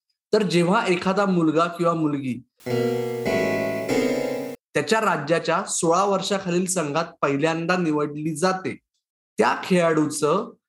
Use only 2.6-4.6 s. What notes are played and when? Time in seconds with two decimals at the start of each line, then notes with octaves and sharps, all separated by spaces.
2.67 B2 A#3
3.26 A1 F#3 G#3 A3 B5
3.89 C#3 B3 C4 D#4 A4 A#4